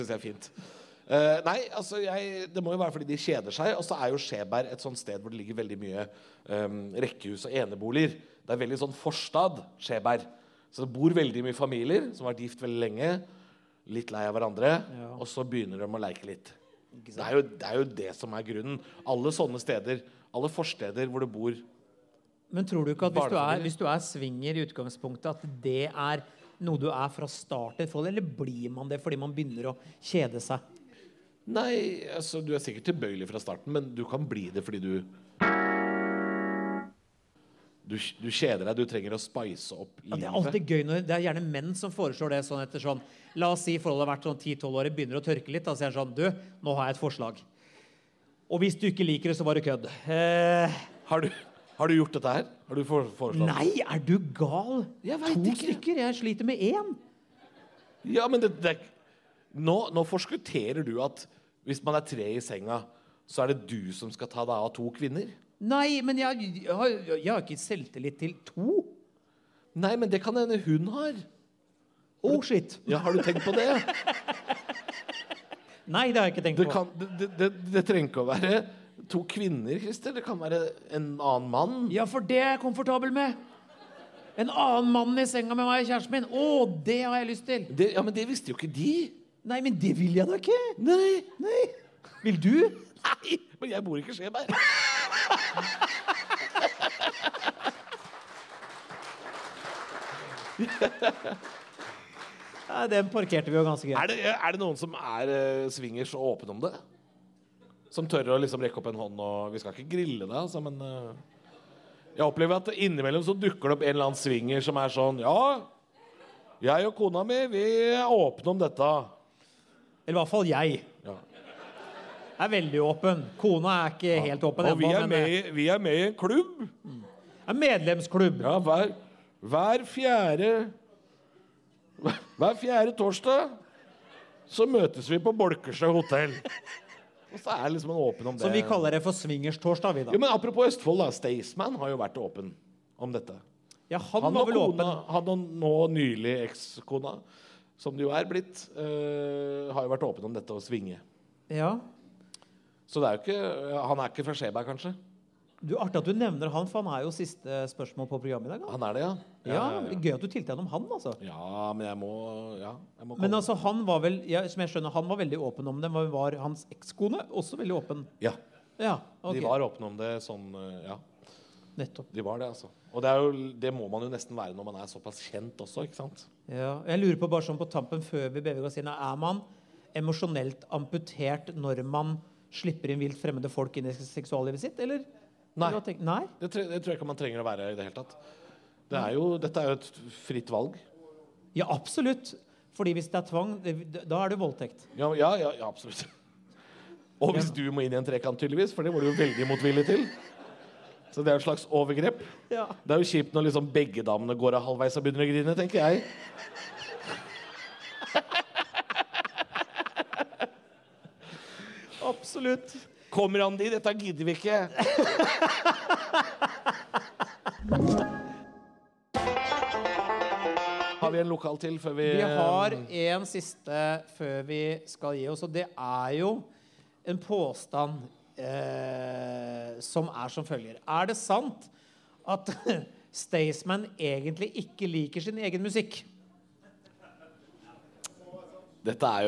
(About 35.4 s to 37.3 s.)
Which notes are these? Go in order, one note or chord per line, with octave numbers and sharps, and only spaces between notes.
G3 A#3 C#4 E4 F#4